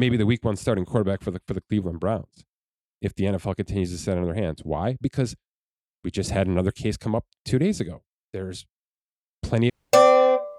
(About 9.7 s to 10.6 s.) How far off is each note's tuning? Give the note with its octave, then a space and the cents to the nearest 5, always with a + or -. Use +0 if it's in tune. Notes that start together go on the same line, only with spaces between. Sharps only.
C4 -25 D5 +0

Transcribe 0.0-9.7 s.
may be the week one starting quarterback for the, for the Cleveland Browns if the NFL continues to sit on their hands. Why? Because we just had another case come up two days ago. There's plenty